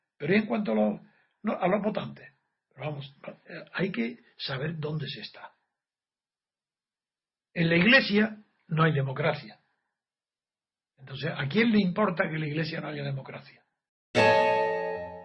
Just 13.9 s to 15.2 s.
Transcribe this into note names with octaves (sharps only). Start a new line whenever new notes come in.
F2 A4 C#5 D#5 G#5 A5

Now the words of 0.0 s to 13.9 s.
Pero en cuanto a los, a los votantes, vamos, hay que saber dónde se está. En la iglesia no hay democracia. Entonces, ¿a quién le importa que en la iglesia no haya democracia?